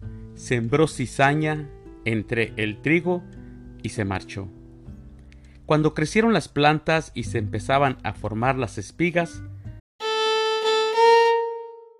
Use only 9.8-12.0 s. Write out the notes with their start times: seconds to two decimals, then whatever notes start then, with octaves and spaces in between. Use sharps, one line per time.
10.01 A4
10.64 A4
10.94 A#4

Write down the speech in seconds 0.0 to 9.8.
sembró cizaña entre el trigo y se marchó. Cuando crecieron las plantas y se empezaban a formar las espigas,